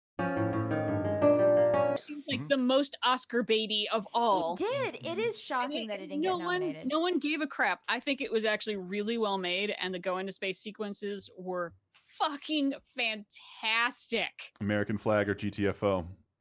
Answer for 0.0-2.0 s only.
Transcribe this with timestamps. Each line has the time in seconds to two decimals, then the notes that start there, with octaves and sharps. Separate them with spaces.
0.19 F3 C#4
0.37 A2
0.53 A2
0.71 D#3
0.88 G2
1.05 G#3
1.22 A#2 D4
1.39 G3
1.57 A#3
1.74 C#4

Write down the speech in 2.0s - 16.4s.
seems like mm-hmm. the most Oscar baity of all. It did. It mm-hmm. is shocking that it didn't no get one, nominated. no one gave a crap. I think it was actually really well made, and the go into space sequences were fucking fantastic. American Flag or GTFO.